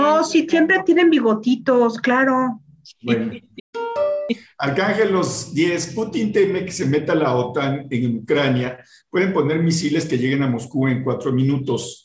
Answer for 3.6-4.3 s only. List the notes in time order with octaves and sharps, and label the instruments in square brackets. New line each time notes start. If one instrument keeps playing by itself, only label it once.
[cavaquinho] A#4
[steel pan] D5 [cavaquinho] E5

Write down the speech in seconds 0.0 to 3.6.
No, sí, siempre tienen bigotitos, claro. Bueno,